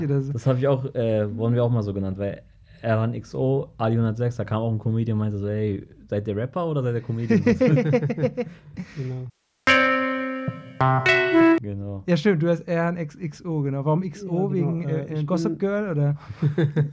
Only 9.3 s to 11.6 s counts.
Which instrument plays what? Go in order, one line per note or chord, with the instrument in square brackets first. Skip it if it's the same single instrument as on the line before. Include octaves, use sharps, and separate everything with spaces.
[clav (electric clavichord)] C4 C#5 D5
C3
F#4 E5
[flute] E4